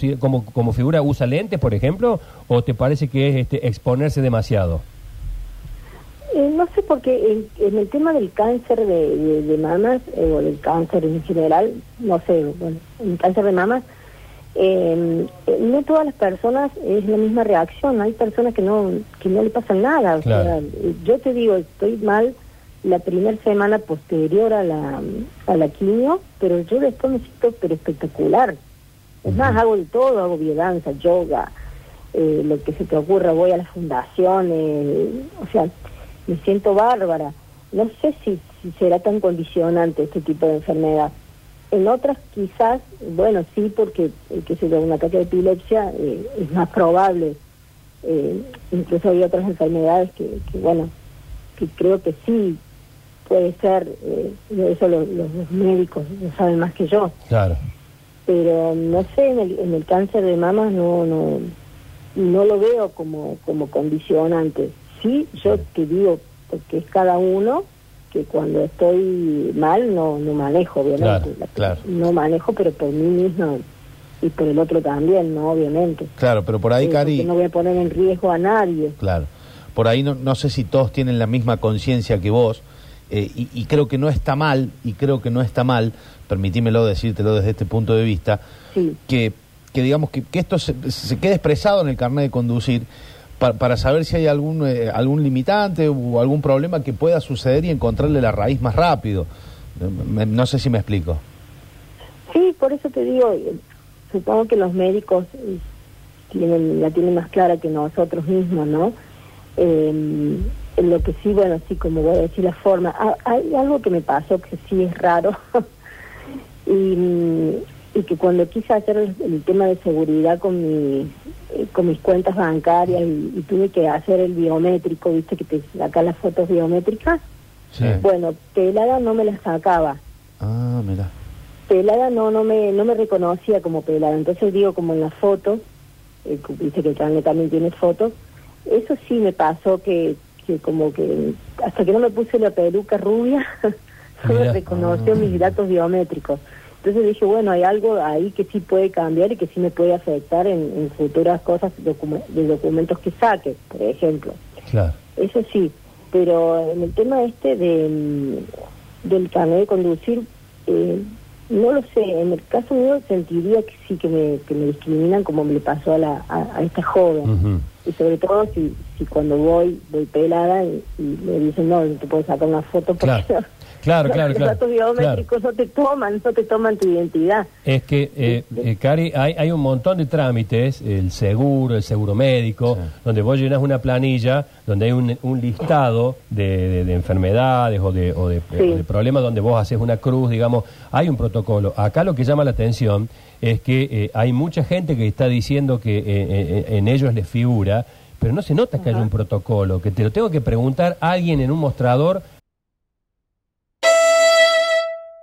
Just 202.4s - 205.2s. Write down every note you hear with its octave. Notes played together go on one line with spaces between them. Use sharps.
E5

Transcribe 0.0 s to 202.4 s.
como, como figura usa lentes, por ejemplo, o te parece que es este, exponerse demasiado? Eh, no sé porque en, en el tema del cáncer de, de, de mamas eh, o del cáncer en general no sé bueno el cáncer de mamas eh, eh, no todas las personas es la misma reacción hay personas que no que no le pasa nada o sea, eh, yo te digo estoy mal la primera semana posterior a la a la quimio pero yo después me siento pero espectacular. Es más hago de todo hago biodanza yoga eh, lo que se te ocurra voy a las fundaciones o sea me siento bárbara. No sé si, si será tan condicionante este tipo de enfermedad. En otras quizás, bueno, sí, porque, eh, sé yo, un ataque de epilepsia eh, es más probable. Eh, incluso hay otras enfermedades que, que, bueno, que creo que sí puede ser, eh, eso lo- los, los médicos lo saben más que yo, Claro. pero no sé, en el, en el cáncer de mama no, no, no lo veo como, como condicionante. Sí, yo te digo, porque es cada uno, que cuando estoy mal no, no manejo, obviamente. Claro, La- claro. No manejo, pero por mí misma y por el otro también, ¿no? Obviamente. Claro, pero por ahí, Eh, Cari, no voy a poner en riesgo a nadie. claro, por ahí no, no sé si todos tienen la misma conciencia que vos, eh, y, y creo que no está mal, y creo que no está mal, permitímelo decírtelo desde este punto de vista, Sí. que, que digamos que, que esto se, se quede expresado en el carnet de conducir pa- para saber si hay algún eh, algún limitante o algún problema que pueda suceder y encontrarle la raíz más rápido. No sé si me explico. Sí, por eso te digo, eh, supongo que los médicos eh, tienen la tienen más clara que nosotros mismos, ¿no? Eh, lo que sí, bueno, sí, como voy a decir la forma, hay algo que me pasó que sí es raro y, mm, y que cuando quise hacer el, el tema de seguridad con mi eh, con mis cuentas bancarias y, y tuve que hacer el biométrico, viste que te saca las fotos biométricas, Sí. bueno, pelada no me las sacaba Ah, mira. pelada no no me no me reconocía como pelada entonces digo como en la foto eh, que dice que carnet también tiene fotos eso sí me pasó que, que como que hasta que no me puse la peluca rubia Mira. reconoció Ah. mis datos biométricos entonces dije bueno hay algo ahí que sí puede cambiar y que sí me puede afectar en, en futuras cosas docu- de documentos que saque por ejemplo Claro. eso sí, pero en el tema este de mm, del carnet de conducir, eh, no lo sé, en el caso mío sentiría que sí que me, que me discriminan como me le pasó a, la, a, a esta joven. Y sobre todo si, si cuando voy, voy pelada y, y me dicen, no, no te puedo sacar una foto porque Claro. Claro, claro, los claro. datos biométricos no te toman, no te toman tu identidad. Es que, eh, eh, Cari, hay, hay un montón de trámites, el seguro, el seguro médico, Sí. donde vos llenas una planilla, donde hay un, un listado de, de- de enfermedades o de, o de- Sí. o de problemas donde vos haces una cruz, digamos, hay un protocolo. Acá lo que llama la atención es que eh, hay mucha gente que está diciendo que eh, eh, en ellos les figura, pero no se nota que haya Ajá. un protocolo, que te lo tengo que preguntar a alguien en un mostrador